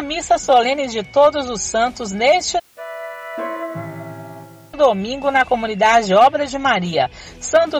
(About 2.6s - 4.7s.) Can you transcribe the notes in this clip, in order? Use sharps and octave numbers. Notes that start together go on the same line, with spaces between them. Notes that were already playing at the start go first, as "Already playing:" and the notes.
B4 D5 E5
E4 C5 C#5
A2 C3 D#3 E3 C#4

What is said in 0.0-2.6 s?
Missa Solene de Todos os Santos neste